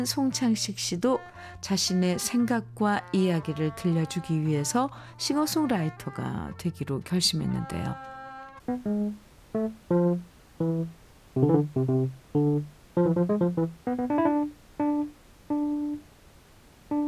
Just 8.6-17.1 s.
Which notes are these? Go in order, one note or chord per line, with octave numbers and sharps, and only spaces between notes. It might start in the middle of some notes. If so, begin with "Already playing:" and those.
B3
G#3
A3
F3
E3
C3
D3
E3
D3
C3
C3
D3
F3
E3
F3
G#3
F3
E3
B3
B3
D4
E4
D4
D4
D4
D4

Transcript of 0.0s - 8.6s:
송창식 씨도 자신의 생각과 이야기를 들려주기 위해서 싱어송라이터가 되기로 결심했는데요.